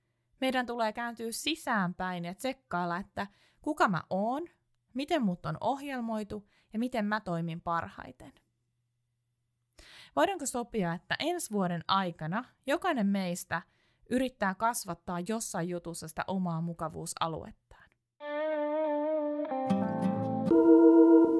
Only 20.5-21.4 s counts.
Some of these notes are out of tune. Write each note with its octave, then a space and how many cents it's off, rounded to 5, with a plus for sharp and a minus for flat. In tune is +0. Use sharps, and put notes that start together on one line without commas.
E4 +0 A#4 +0